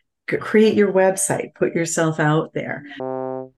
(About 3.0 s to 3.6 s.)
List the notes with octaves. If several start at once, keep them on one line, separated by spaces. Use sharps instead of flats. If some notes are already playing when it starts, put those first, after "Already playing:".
Already playing: C3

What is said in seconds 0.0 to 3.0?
Create your website, put yourself out there.